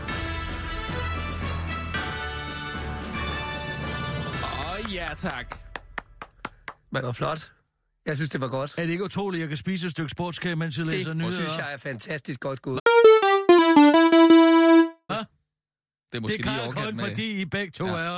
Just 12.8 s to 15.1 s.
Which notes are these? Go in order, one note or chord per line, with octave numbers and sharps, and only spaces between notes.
A#4
A4
G4
F4
E4
D4
E4
E4
E4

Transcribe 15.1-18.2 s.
Hvad? Det er Det måske kan lige jeg kun, med, fordi I begge to Ja.